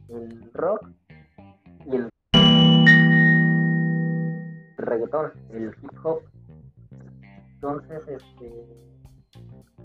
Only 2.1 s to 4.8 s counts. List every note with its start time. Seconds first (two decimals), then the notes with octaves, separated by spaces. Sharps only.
2.34 E3 G3 A#3 F#7
2.87 A#6